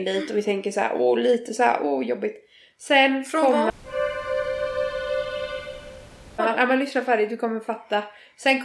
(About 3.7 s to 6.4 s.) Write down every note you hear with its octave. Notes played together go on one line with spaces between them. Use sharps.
C5 D5 F#6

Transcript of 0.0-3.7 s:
dit och vi tänker så här, åh lite så här, åh jobbigt. Sen Från kommer